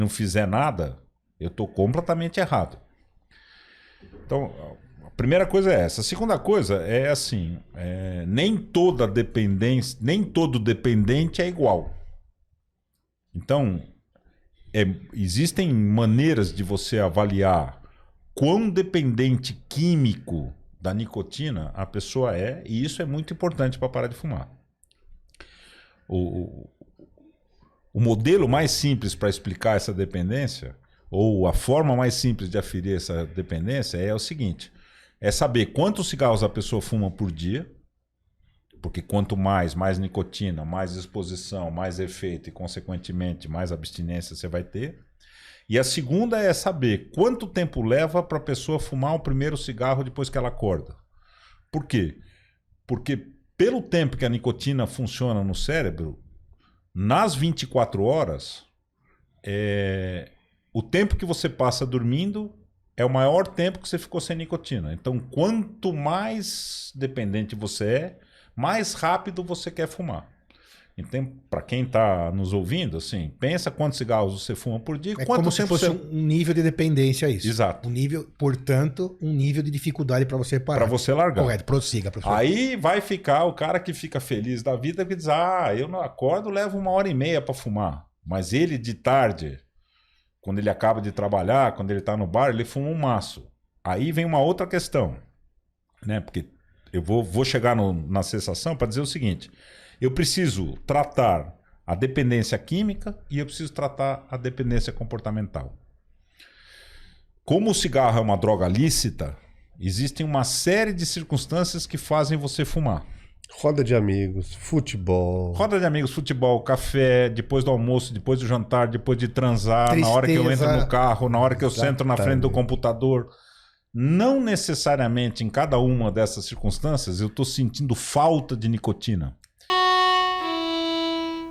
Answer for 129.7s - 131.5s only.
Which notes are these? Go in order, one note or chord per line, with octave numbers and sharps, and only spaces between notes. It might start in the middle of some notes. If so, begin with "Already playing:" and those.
Already playing: F#4
E4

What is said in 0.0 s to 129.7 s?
não fizer nada, eu estou completamente errado. Então, a primeira coisa é essa. A segunda coisa é assim: é, nem toda dependência, nem todo dependente é igual. Então, é, existem maneiras de você avaliar quão dependente químico da nicotina a pessoa é, e isso é muito importante para parar de fumar. O, o- modelo mais simples para explicar essa dependência, ou a forma mais simples de aferir essa dependência, é o seguinte: é saber quantos cigarros a pessoa fuma por dia, porque quanto mais, mais nicotina, mais exposição, mais efeito e, consequentemente, mais abstinência você vai ter. E a segunda é saber quanto tempo leva para a pessoa fumar o primeiro cigarro depois que ela acorda. Por quê? Porque pelo tempo que a nicotina funciona no cérebro, nas 24 horas, é, o tempo que você passa dormindo é o maior tempo que você ficou sem nicotina. Então, quanto mais dependente você é, mais rápido você quer fumar. Então, para quem está nos ouvindo, assim, pensa quantos cigarros você fuma por dia, É como se fosse você um nível de dependência isso. Exato. Um nível, portanto, um nível de dificuldade para você parar. para você largar. Correto, prossiga, professor. Aí vai ficar o cara que fica feliz da vida que diz: Ah, eu não acordo, levo uma hora e meia para fumar. Mas ele de tarde, quando ele acaba de trabalhar, quando ele tá no bar, ele fuma um maço. Aí vem uma outra questão, né? Porque eu vou, vou chegar no- na cessação para dizer o seguinte: eu preciso tratar a dependência química e eu preciso tratar a dependência comportamental. Como o cigarro é uma droga lícita, existem uma série de circunstâncias que fazem você fumar. Roda de amigos, futebol. Roda de amigos, futebol, café, depois do almoço, depois do jantar, depois de transar, na hora que eu Tristeza. entro no carro, na hora que eu sento na frente do computador. Não necessariamente em cada uma dessas circunstâncias eu estou sentindo falta de nicotina.